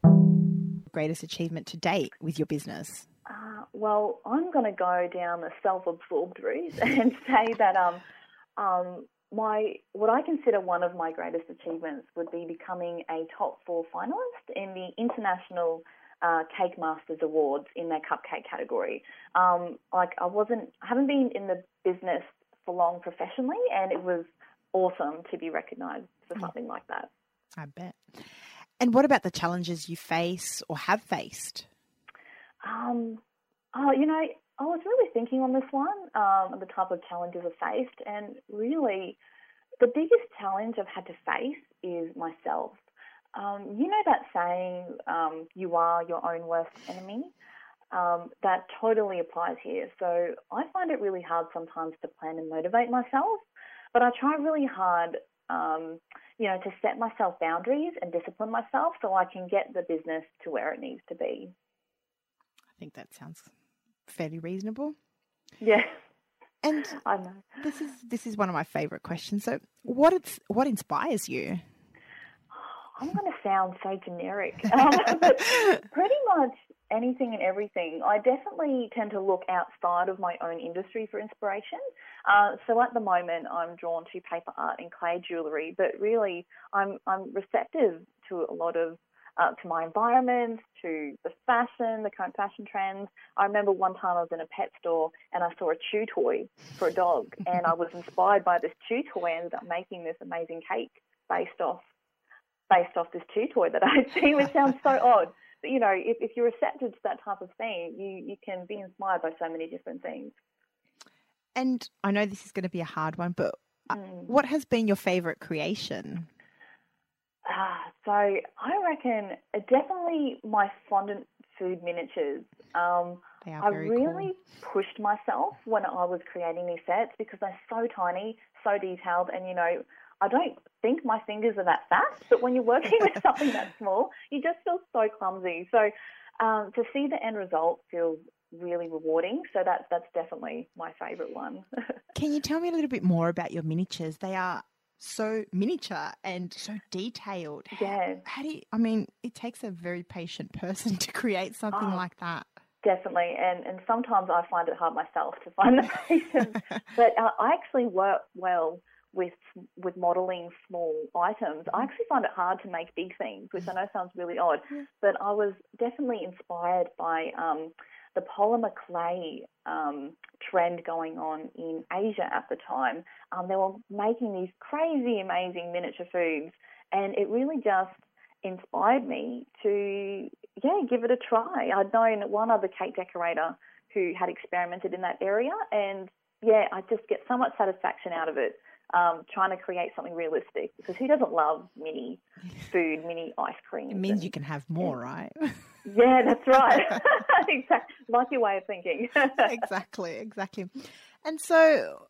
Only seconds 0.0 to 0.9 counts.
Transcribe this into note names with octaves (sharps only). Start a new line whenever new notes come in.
E3 G3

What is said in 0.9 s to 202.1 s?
greatest achievement to date with your business? Uh, well, I'm going to go down the self-absorbed route and say that um, um, my what I consider one of my greatest achievements would be becoming a top four finalist in the international uh, Cake Masters Awards in their cupcake category. Um, like I wasn't, I haven't been in the business for long professionally, and it was awesome to be recognised for something like that. I bet. And what about the challenges you face or have faced? Um, oh, you know, I was really thinking on this one, um, the type of challenges I faced, and really, the biggest challenge I've had to face is myself. Um, you know that saying, um, "You are your own worst enemy." Um, that totally applies here. So I find it really hard sometimes to plan and motivate myself, but I try really hard, um, you know, to set myself boundaries and discipline myself so I can get the business to where it needs to be. I think that sounds fairly reasonable. Yeah. And I know. This is this is one of my favorite questions. So, what it's what inspires you? I'm going to sound so generic, um, but pretty much anything and everything. I definitely tend to look outside of my own industry for inspiration. Uh, so at the moment, I'm drawn to paper art and clay jewellery, but really, I'm I'm receptive to a lot of uh, to my environment, to the fashion, the current fashion trends. I remember one time I was in a pet store and I saw a chew toy for a dog, and I was inspired by this chew toy. I ended up making this amazing cake based off based off this chew toy that I'd seen, which sounds so odd. But, you know, if, if you're receptive to that type of thing, you, you can be inspired by so many different things. And I know this is going to be a hard one, but mm. what has been your favourite creation? Ah, so I reckon definitely my fondant food miniatures. Um, I really cool. pushed myself when I was creating these sets because they're so tiny, so detailed, and you know, I don't think my fingers are that fast, but when you're working with something that small, you just feel so clumsy. So um, to see the end result feels really rewarding. So that's that's definitely my favourite one. Can you tell me a little bit more about your miniatures? They are so miniature and so detailed. Yeah. How, how, do you, I mean, it takes a very patient person to create something oh, like that. Definitely. And, and sometimes I find it hard myself to find the patience. but uh, I actually work well with with modeling small items. I actually find it hard to make big things, which I know sounds really odd. But I was definitely inspired by um, the polymer clay um, trend going on in Asia at the time. Um, they were making these crazy, amazing miniature foods, and it really just inspired me to, yeah, give it a try. I'd known one other cake decorator who had experimented in that area, and yeah, I just get so much satisfaction out of it um, trying to create something realistic because who doesn't love mini food, mini ice cream? It means and, you can have more, right? yeah, that's right. exactly. Like your way of thinking. exactly, exactly. And so,